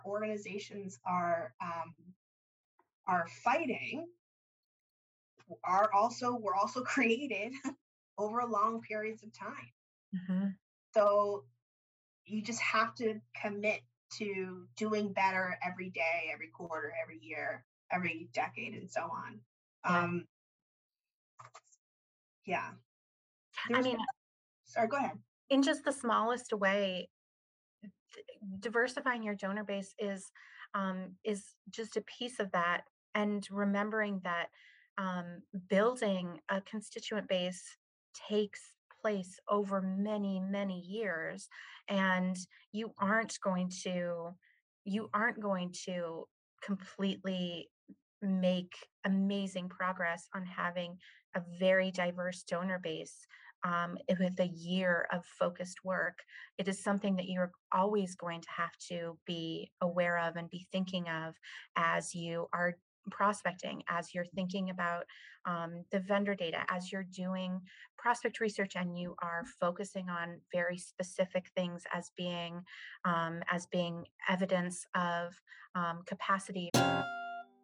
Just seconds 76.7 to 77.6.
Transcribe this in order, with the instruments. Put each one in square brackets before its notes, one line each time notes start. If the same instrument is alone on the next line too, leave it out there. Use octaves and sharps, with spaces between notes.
[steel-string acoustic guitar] F2 C3 E3 A3 C#4 F5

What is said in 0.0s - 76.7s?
organizations are um, are fighting are also were also created over long periods of time. Mm-hmm. So you just have to commit to doing better every day, every quarter, every year, every decade, and so on. Yeah. Um, yeah I mean, sorry, go ahead. In just the smallest way, diversifying your donor base is um, is just a piece of that, and remembering that um, building a constituent base takes place over many many years and you aren't going to you aren't going to completely make amazing progress on having a very diverse donor base um, with a year of focused work, it is something that you're always going to have to be aware of and be thinking of as you are prospecting, as you're thinking about um, the vendor data, as you're doing prospect research and you are focusing on very specific things as being um, as being evidence of um, capacity